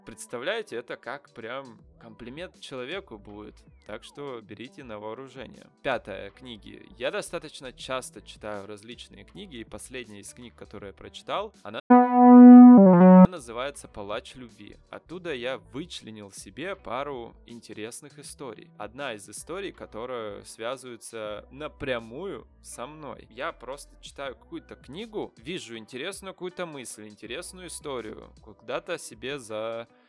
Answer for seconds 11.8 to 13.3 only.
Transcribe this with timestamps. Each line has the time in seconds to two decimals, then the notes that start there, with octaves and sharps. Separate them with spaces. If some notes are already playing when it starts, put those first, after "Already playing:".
11.90 B3
12.78 G3
12.86 F#3
12.93 F3
13.00 F#3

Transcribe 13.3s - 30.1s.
называется «Палач любви». Оттуда я вычленил себе пару интересных историй. Одна из историй, которая связывается напрямую со мной. Я просто читаю какую-то книгу, вижу интересную какую-то мысль, интересную историю, куда-то себе за